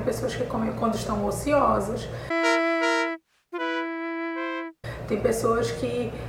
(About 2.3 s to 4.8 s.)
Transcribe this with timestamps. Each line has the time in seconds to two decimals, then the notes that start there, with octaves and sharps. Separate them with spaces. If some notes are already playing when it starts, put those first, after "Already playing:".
Already playing: E4
2.44 A#4
2.82 A#4
3.52 F4
3.59 E4 B4
4.37 C5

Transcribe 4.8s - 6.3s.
tem pessoas que